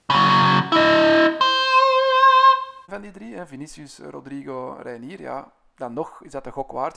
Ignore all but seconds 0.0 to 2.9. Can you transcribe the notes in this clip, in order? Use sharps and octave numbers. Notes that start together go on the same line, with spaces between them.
C#3 F#3
E4 D#5
C5